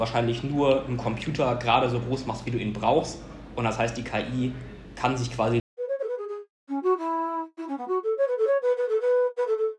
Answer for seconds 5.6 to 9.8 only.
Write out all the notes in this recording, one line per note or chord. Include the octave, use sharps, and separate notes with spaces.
B4
C#5
C#5
A4
B4
G#4
G#4
C#4
F#4
E4
E4
C#4
B3
F#4
A4
C#5
B4
A4
C#5
B4
B4
A4
B4
B4
A4
A4